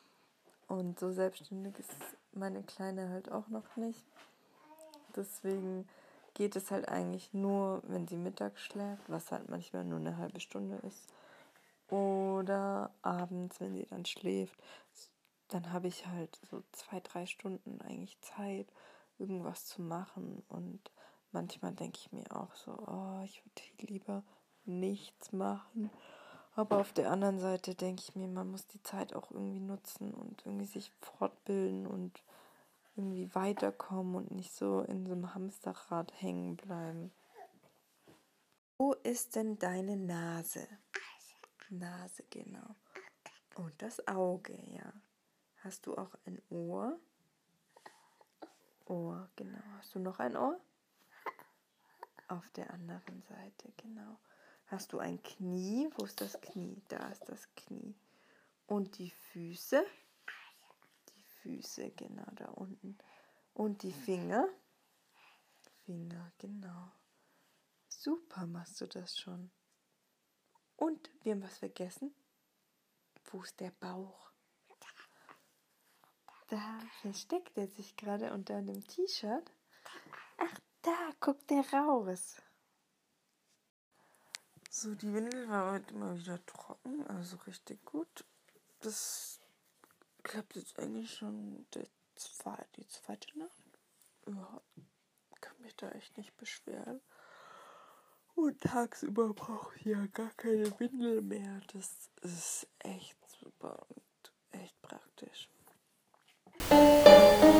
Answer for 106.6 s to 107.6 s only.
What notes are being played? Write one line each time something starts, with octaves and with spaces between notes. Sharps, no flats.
D4
G#3 D5
D#4